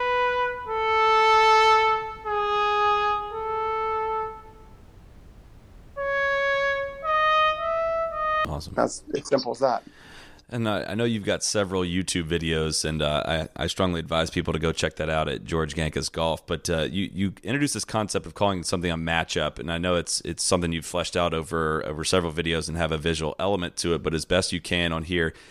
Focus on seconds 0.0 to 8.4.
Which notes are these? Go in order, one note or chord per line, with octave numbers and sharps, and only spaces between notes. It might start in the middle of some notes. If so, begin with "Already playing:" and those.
Already playing: B4
A4
G#4
A4
C#5
D#5
E5
D#5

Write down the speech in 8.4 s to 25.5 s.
Awesome. That's as simple as that. And uh, I know you've got several YouTube videos, and uh, I, I, strongly advise people to go check that out at George Gankas Golf. But uh, you you introduced this concept of calling something a matchup, and I know it's it's something you've fleshed out over over several videos and have a visual element to it. But as best you can on here,